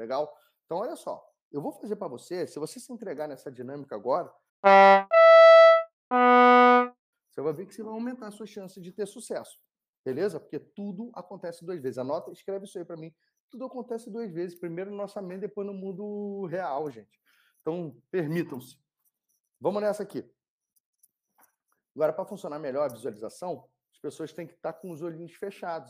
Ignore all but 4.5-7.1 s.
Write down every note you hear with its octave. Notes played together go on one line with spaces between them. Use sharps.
G3
E5
B3